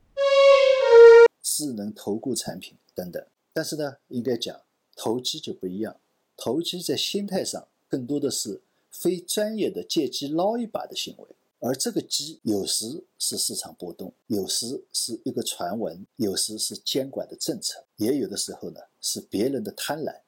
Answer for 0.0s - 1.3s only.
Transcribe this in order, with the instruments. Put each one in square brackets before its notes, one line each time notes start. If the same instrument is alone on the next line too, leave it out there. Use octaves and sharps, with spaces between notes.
[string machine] C#5
C5
A#4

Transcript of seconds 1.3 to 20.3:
智能投顾产品等等。但是呢，应该讲投机就不一样，投机在心态上更多的是非专业的借机捞一把的行为。而这个机有时是市场波动，有时是一个传闻，有时是监管的政策，也有的时候呢是别人的贪婪。